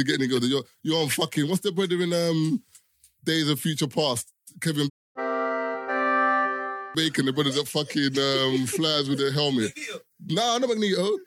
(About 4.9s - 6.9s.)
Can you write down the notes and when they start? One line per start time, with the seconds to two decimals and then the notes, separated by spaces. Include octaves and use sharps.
5.16 C4 G4 A#4 E5
5.88 C4 G4 D5 G5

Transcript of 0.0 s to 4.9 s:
getting girls, you're, you're on fucking, what's the brother in um, Days of Future Past? Kevin